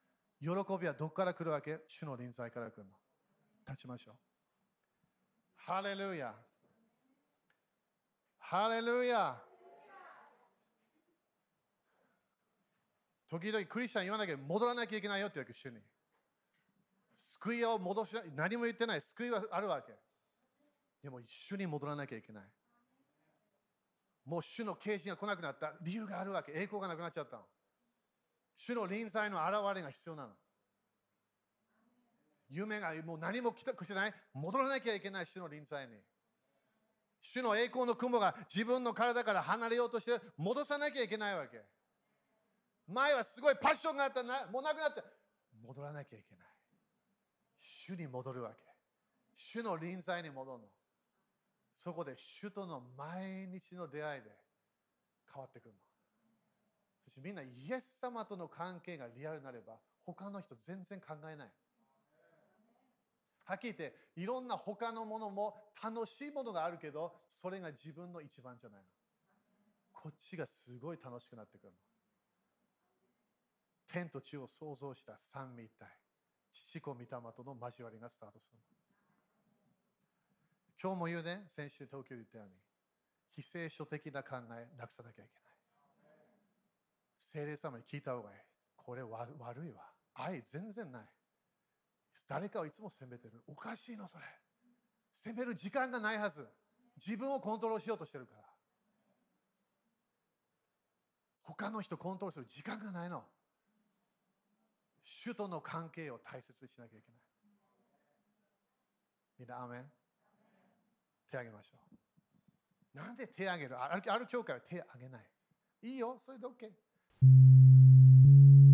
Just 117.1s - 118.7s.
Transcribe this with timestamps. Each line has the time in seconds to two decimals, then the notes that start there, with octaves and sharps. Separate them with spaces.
117.22 C3
118.25 C#3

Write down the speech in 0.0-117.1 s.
喜びはどこから来るわけ？主の臨在から来るの。立ちましょう。ハレルヤ。ハレルヤ。時々クリスチャン言わなきゃ戻らなきゃいけないよって言うわけ、主に。救いを戻し何も言ってない、救いはあるわけ。でも、主に戻らなきゃいけない。もう主の啓示が来なくなった理由があるわけ。栄光がなくなっちゃったの。主の臨在の現れが必要なの。夢がもう何も来てない、戻らなきゃいけない主の臨在に。主の栄光の雲が自分の体から離れようとして戻さなきゃいけないわけ。前はすごいパッションがあったな、もうなくなって、戻らなきゃいけない。主に戻るわけ。主の臨在に戻るの。そこで主との毎日の出会いで変わってくるの。そしてみんなイエス様との関係がリアルになれば他の人全然考えない。はっきり言っていろんな他のものも楽しいものがあるけどそれが自分の一番じゃないの。こっちがすごい楽しくなってくるの。天と地を創造した三位一体父子御霊との交わりがスタートする今日も言うね先週東京で言ったように非聖書的な考えなくさなきゃいけない。精霊様に聞いた方がいい。これは悪いわ。愛全然ない。誰かをいつも責めてる。おかしいのそれ。責める時間がないはず。自分をコントロールしようとしてるから。他の人コントロールする時間がないの。主との関係を大切にしなきゃいけない。みんな、アメン手挙げましょう。なんで手挙げる？あるある教会は手挙げない。いいよ、それで OK。